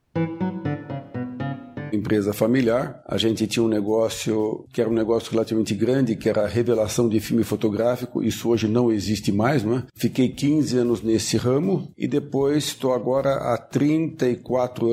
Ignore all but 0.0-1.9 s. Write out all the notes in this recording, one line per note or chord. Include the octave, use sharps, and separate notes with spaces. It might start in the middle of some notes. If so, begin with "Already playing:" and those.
E3
F#3
D3
C#3
B2
C#3
D3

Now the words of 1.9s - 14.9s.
empresa familiar, a gente tinha um negócio que era um negócio relativamente grande, que era a revelação de filme fotográfico, isso hoje não existe mais, não é? Fiquei 15 anos nesse ramo e depois estou agora há 34